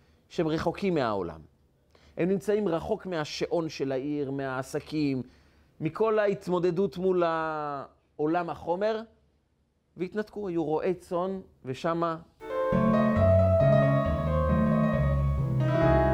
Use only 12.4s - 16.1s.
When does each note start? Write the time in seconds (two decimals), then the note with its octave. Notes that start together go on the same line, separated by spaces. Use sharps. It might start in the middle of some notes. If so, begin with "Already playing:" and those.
Already playing: D#4 F#4 A4
12.50 C5
12.72 C#3 F#3 A3 C#5
12.93 D#5
13.16 F#2 E5
13.39 E5
13.60 C#3 G#3 C#4 D#5
13.72 D#5
13.82 C#5
14.05 D#2 C#5
14.18 C#5
14.27 C5
14.49 D#3 F#3 A3 D#5
14.66 C#5
14.71 D#5
14.83 D#5
14.93 C#2 C#5
15.37 C3 E3 G#3
15.60 D#4
15.68 E4
15.74 F#4
15.81 C2 G#4